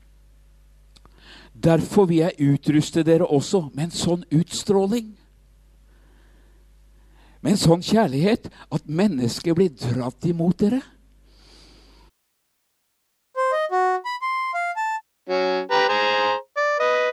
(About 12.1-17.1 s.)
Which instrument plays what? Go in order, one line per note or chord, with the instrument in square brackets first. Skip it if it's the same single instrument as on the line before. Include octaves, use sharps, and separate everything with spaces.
[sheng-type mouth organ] C5
D#5
F#4
B5
C6
F5
A5
[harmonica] F#3 C#4
G4 B4 A#5
G#4 C5 A#5
D5
B4 D#5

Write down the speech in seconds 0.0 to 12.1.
Derfor vil jeg utruste dere også med en sånn utstråling. Med en sånn kjærlighet at mennesket blir dratt imot dere.